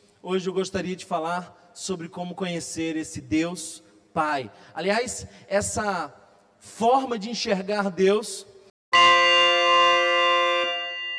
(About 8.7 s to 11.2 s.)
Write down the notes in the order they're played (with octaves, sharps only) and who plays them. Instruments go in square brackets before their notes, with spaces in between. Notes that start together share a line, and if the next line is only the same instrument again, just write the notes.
[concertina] F4 C5 D6 [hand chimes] C6 [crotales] B6 F7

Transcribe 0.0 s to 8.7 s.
hoje eu gostaria de falar sobre como conhecer esse Deus Pai. Aliás, essa forma de enxergar Deus